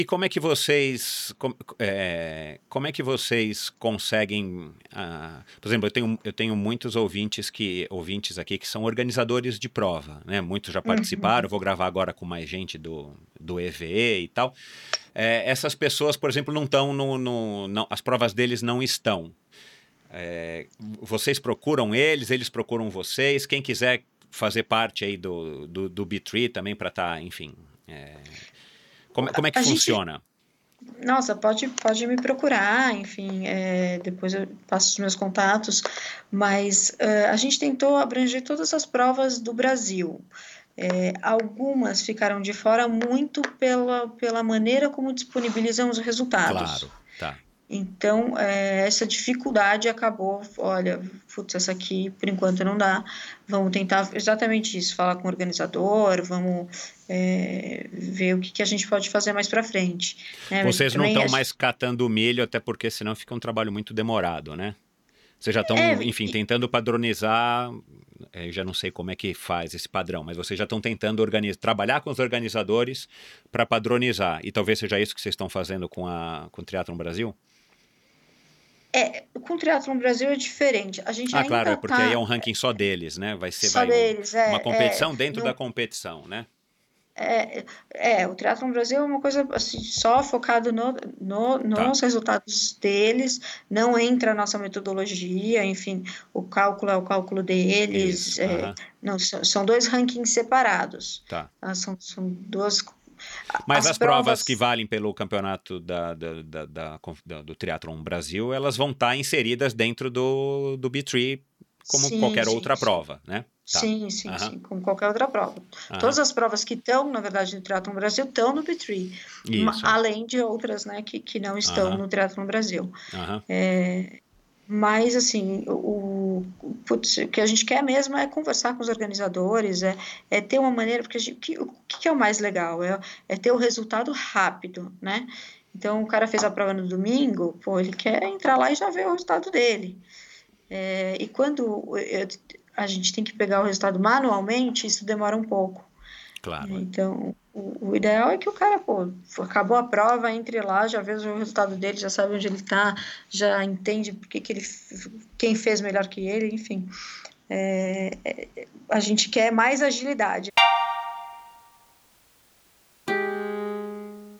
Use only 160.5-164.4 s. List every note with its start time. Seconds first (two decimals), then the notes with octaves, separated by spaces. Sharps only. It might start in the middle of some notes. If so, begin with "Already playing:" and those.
160.57 F5 G5 A#5 D6
163.08 G#3 G4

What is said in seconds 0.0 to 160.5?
como é que vocês, com, é, como é que vocês conseguem, uh, por exemplo, eu tenho, eu tenho muitos ouvintes que, ouvintes aqui que são organizadores de prova, né? Muitos já uhum. participaram, uhum. vou gravar agora com mais gente do, do EVE e tal. É, essas pessoas, por exemplo, não estão no, no não, as provas deles não estão. É, vocês procuram eles, eles procuram vocês. Quem quiser fazer parte aí do, do, do B3 também para estar, tá, enfim, é... Como, como, é que a funciona? Gente, nossa, pode, pode me procurar, enfim, é, depois eu passo os meus contatos, mas uh, a gente tentou abranger todas as provas do Brasil. É, algumas ficaram de fora muito pela, pela maneira como disponibilizam os resultados. Claro, tá. Então, é, essa dificuldade acabou, olha, putz, essa aqui por enquanto não dá, vamos tentar exatamente isso, falar com o organizador, vamos é, ver o que, que, a gente pode fazer mais para frente. Né? Vocês não estão mais catando milho, até porque senão fica um trabalho muito demorado, né? Vocês já estão, é, enfim, tentando padronizar, é, já não sei como é que faz esse padrão, mas vocês já estão tentando organizar, trabalhar com os organizadores para padronizar. E talvez seja isso que vocês estão fazendo com, a, com o Triathlon Brasil? É, com o Triathlon Brasil é diferente. A gente ah, claro, é porque tá... aí é um ranking só deles, né? Vai ser só vai, deles, é, uma competição é, dentro da competição, né? É, é, o Triathlon Brasil é uma coisa assim, só focado no, no, nos tá. resultados deles, não entra a nossa metodologia, enfim, o cálculo é o cálculo deles, Isso, é, uh -huh. não, são, são, dois rankings separados. Tá. Ah, são, são duas. Mas as, as provas... provas... que valem pelo campeonato da, da, da, da do Triathlon Brasil, elas vão estar tá inseridas dentro do, do B3 como sim, qualquer sim, outra sim. prova, né? Tá. Sim, sim, uhum. sim, como qualquer outra prova. Uhum. Todas as provas que estão, na verdade, no Triathlon Brasil, estão no B3, além de outras, né, que, que não estão uhum. no Triathlon Brasil. É, mas, assim, o, putz, o que a gente quer mesmo é conversar com os organizadores, é, é ter uma maneira, porque gente, que, o que é o mais legal? É, é ter o resultado rápido, né? Então, o cara fez a prova no domingo, pô, ele quer entrar lá e já ver o resultado dele. É, e quando eu, a gente tem que pegar o resultado manualmente, isso demora um pouco. Claro. Então, o, o, ideal é que o cara, pô, acabou a prova, entre lá, já vê o resultado dele, já sabe onde ele está, já entende porque que ele, quem fez melhor que ele, enfim. É, é, a gente quer mais agilidade,